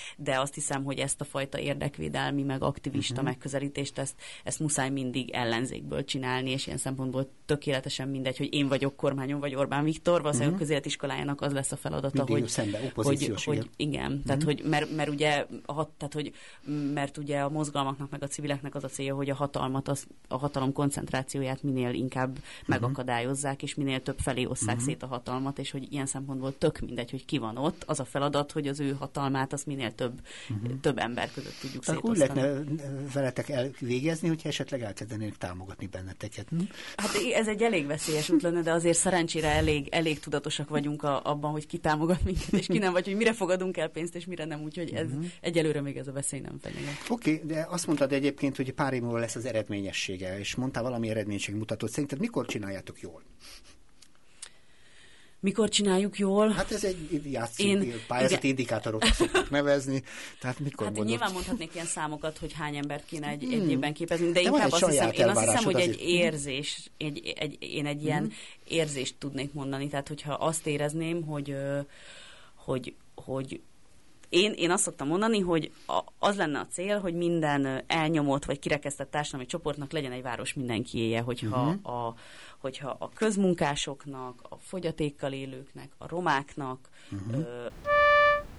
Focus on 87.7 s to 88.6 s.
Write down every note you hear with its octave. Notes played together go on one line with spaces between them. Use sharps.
D5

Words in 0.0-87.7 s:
de azt hiszem, hogy ezt a fajta érdekvédelmi, meg aktivista uh-huh. megközelítést, ezt, ezt muszáj mindig ellenzékből csinálni, és ilyen szempontból tökéletesen mindegy, hogy én vagyok kormányon, vagy Orbán Viktor, valószínűleg uh-huh. a közéletiskolájának az lesz a feladata, mindig hogy, szembe, hogy, hogy igen, uh-huh. tehát hogy mert, mert ugye, hat, tehát hogy mert ugye a mozgalmaknak meg a civileknek az a célja, hogy a hatalmat, az, a hatalom koncentrációját minél inkább uh-huh. megakadályozzák, és minél több felé osszák uh-huh. szét a hatalmat, és hogy ilyen szempontból tök mindegy, hogy ki van ott, az a feladat, hogy az ő hatalmát az minél több, uh-huh. több ember között tudjuk Tehát úgy lehetne veletek elvégezni, hogyha esetleg elkezdenék támogatni benneteket. Hm? Hát ez egy elég veszélyes út lenne, de azért szerencsére elég, elég tudatosak vagyunk a, abban, hogy ki támogat minket, és ki nem, vagy hogy mire fogadunk el pénzt, és mire nem, úgyhogy ez uh-huh. egyelőre még ez a veszély nem fenyeget. Oké, okay, de azt mondtad egyébként, hogy pár év múlva lesz az eredményessége, és mondtál valami eredménység mutatott. Szerinted mikor csináljátok jól? Mikor csináljuk jól? Hát ez egy játszik, Én, pályázati igen. indikátorok szoktuk nevezni. Tehát mikor hát mondod? nyilván mondhatnék ilyen számokat, hogy hány embert kéne egy, hmm. egy évben képezni, de, de inkább azt hiszem, én azt hiszem, hogy azért. egy érzés, egy, egy, én egy ilyen hmm. érzést tudnék mondani. Tehát, hogyha azt érezném, hogy, hogy, hogy én, én azt szoktam mondani, hogy a, az lenne a cél, hogy minden elnyomott vagy kirekesztett társadalmi csoportnak legyen egy város mindenkiéje, hogyha uh-huh. a, hogyha a közmunkásoknak, a fogyatékkal élőknek, a romáknak, uh-huh.